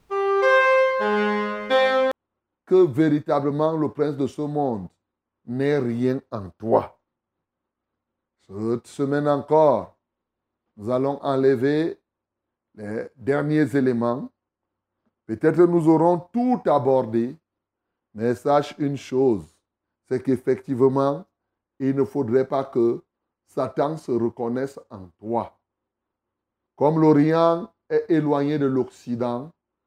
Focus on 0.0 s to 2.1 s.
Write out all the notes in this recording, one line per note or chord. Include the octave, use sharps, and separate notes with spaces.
G4
C5
G#3
C4